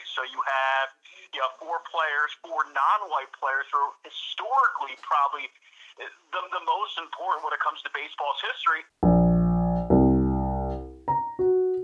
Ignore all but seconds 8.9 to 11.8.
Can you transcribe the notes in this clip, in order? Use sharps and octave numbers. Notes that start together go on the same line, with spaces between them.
A#1
C2
A#5
F#4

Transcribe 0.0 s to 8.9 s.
So you have, you know, four players, four non-white players who are historically probably the, the most important when it comes to baseball's history.